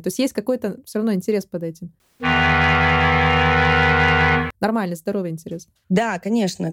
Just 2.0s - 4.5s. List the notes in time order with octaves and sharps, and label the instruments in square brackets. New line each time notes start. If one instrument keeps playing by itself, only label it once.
[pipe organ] E2 D#3 E3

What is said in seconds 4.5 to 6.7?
Нормальный, здоровый интерес. Да, конечно.